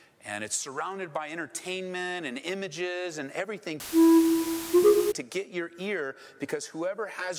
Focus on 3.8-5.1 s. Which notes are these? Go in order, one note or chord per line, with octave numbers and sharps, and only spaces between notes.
E4
F4
G#4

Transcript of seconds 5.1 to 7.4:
to get your ear because whoever has